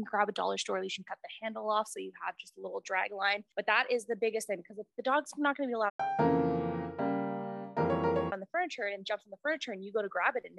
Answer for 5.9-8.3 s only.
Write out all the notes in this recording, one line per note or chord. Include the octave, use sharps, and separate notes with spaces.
G5
F2 C#3 E3 A#3 A#4
C#3 G3 A#3
F2 E3 G3 A#3 A#4
C#5
A#4
C#5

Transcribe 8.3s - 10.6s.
on the furniture and jumps on the furniture and you go to grab it and